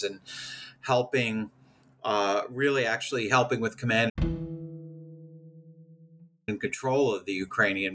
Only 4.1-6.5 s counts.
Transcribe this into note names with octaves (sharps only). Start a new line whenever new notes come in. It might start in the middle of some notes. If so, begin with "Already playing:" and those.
D#3 E3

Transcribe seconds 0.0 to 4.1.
and helping. Uh, really, actually helping with command